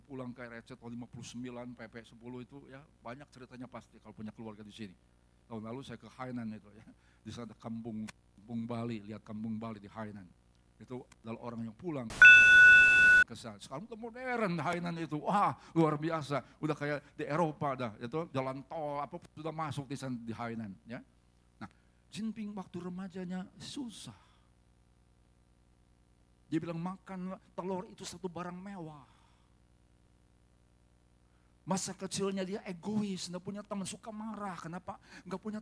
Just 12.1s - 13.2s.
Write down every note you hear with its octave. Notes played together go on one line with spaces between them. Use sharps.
F#6 E7